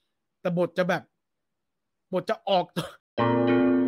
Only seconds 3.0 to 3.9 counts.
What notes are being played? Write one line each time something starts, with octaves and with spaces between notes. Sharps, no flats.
A#2 C4 F4 A4 D5
C4 F4 A4 D5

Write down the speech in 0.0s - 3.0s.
แต่บทจะแบบบทจะออก